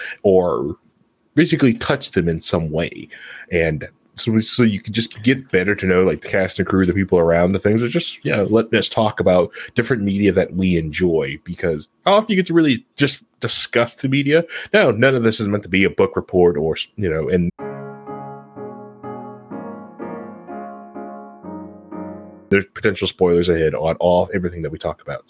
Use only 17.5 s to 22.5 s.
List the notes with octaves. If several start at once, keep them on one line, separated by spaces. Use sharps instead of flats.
C#3 G#3 C#4 G#4
C#3 G#3 C#4 G#4
B2 G#3 C#4 G#4
B2 G#3 C#4 G#4
G#2 F3 A#3 C#4
G#2 F3 A#3 C#4
G#3 C#4 F4
G#3 C#4 F4
F#2 F3 G#3 D#4
F#2 F3 G#3 D#4